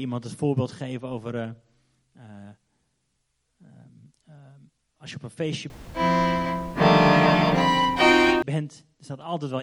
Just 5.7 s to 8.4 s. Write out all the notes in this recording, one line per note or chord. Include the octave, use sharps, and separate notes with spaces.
F3 C4 E4
D3 D#3 F3 G3 A3 A#3
C4 B5
C4 D#4 F4 F#4 G5